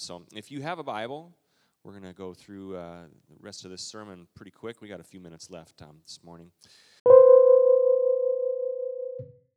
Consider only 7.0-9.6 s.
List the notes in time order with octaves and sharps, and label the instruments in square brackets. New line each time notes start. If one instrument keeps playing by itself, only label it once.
[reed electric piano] B4 C5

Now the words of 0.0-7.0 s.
So if you have a Bible, we're going to go through uh, the rest of this sermon pretty quick. We got a few minutes left um, this morning.